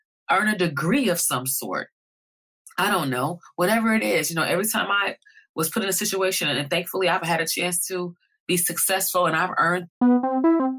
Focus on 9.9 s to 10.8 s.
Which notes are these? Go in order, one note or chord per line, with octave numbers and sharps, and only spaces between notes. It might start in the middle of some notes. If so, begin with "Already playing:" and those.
B3
C4
E4
C4